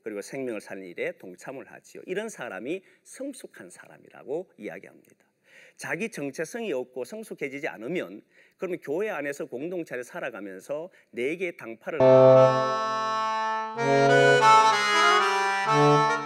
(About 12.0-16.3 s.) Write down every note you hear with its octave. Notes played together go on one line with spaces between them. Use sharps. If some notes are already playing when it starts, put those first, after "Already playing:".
Already playing: C3 A3 A4
A3 A4
C#3 A#3 A#4
B3 B4
A3 A4
A4
G#3 G#4
E4
F4
F#4
G3 G4
D3 A3 A4
A#4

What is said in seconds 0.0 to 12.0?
그리고 생명을 사는 일에 동참을 하지요. 이런 사람이 성숙한 사람이라고 이야기합니다. 자기 정체성이 없고 성숙해지지 않으면 그러면 교회 안에서 공동체를 살아가면서 네 개의 당파를